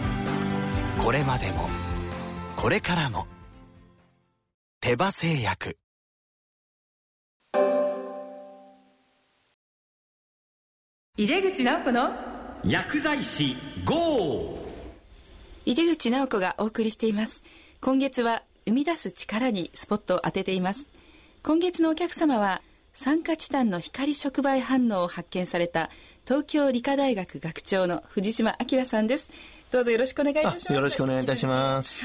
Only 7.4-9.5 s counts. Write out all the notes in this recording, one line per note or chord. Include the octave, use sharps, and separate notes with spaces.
G3 B3 C4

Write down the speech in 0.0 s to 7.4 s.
これまでもこれからも手羽製薬。